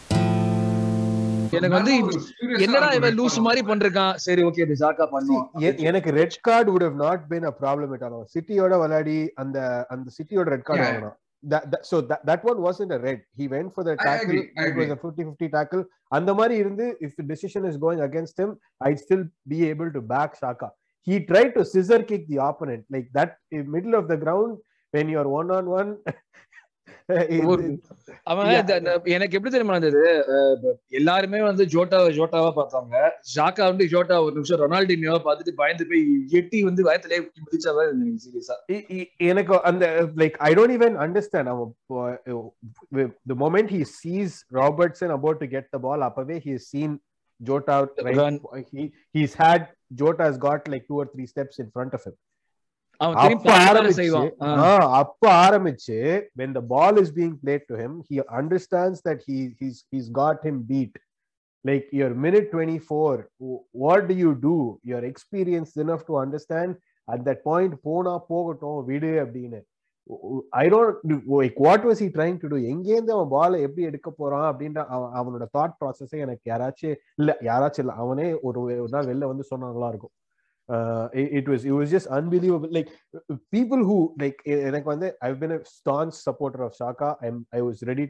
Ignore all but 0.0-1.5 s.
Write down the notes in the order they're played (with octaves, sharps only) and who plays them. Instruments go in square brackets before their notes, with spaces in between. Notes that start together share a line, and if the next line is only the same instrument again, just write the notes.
[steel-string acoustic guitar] A2 F3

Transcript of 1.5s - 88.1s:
எனக்கு வந்து என்னடா இவன் red லூஸ் card மாதிரி பண்றான் சரி ஓகே இது ஜாக்கா பண்ணுவோம் எனக்கு red card would have not been a problem at all சிட்டியோட விளையாடி அந்த அந்த சிட்டியோட ரெட் கார்டு. வாங்கணும் that, that, so that, that one wasn't a red he went for the I tackle agree, I it was a 50 50 tackle அந்த மாதிரி இருந்து if the decision is going against him i'd still be able to back shaka he tried to scissor kick the opponent like that in middle of the ground when you're one on one அவன் எனக்கு எப்படி தெரியுமா இருந்தது? எல்லாருமே வந்து Jota ஜோட்டாவா பார்த்தாங்க. ஜாக்கா வந்து Jota ஒரு நிமிஷம் ரொனால்டினியோவா பார்த்துட்டு பயந்து போய் எட்டி வந்து பயத்திலே மிதிச்சா சீரியஸா எனக்கு அந்த like I don't even understand அவன் the moment he sees Robertson about to get the ball அப்பவே he seen Jota Run. He's had Jota has got like two or three steps in front of him அவன் அப்ப திருப்பி வேலை ஆரம்பிச்சு செய்வான் ஆ, அப்ப ஆரம்பிச்சு when the ball is being played to him he understands that he he's he's got him beat like your minute 24 w- what do you do you're experienced enough to understand at that point போனா போகட்டும் விடு அப்படின்னு I don't like what was he trying to do எங்கேருந்து அவன் பாலை எப்படி எடுக்க போறான் அப்படின்ற அவனோட தாட் ப்ராசஸே எனக்கு யாராச்சும் இல்லை யாராச்சும் இல்லை அவனே ஒரு தான் வெளில வந்து சொன்னாங்களா இருக்கும் it was it was just unbelievable like people who like எனக்கு வந்து I been staunch supporter of Xhaka I'm I was ready